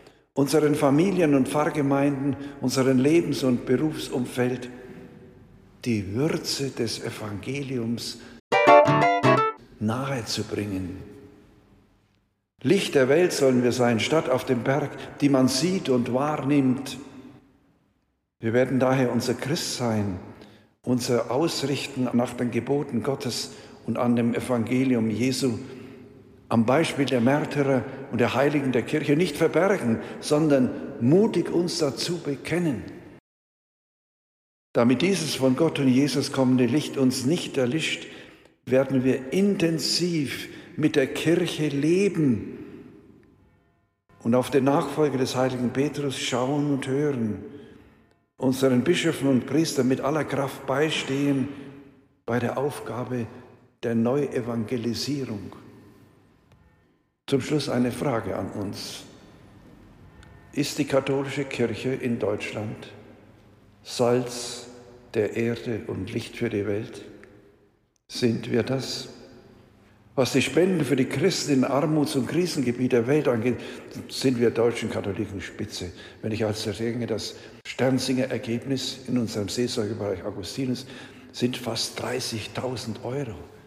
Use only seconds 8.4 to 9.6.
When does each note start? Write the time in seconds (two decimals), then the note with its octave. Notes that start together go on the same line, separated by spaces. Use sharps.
8.52 A#4 B4 D5 G5
8.67 D4 F#4 A4 C5 D5 F5
8.85 A2 D3 F#3
9.01 B4 F5
9.23 C3 D#3 G#3 E4 F#4 E5
9.37 A4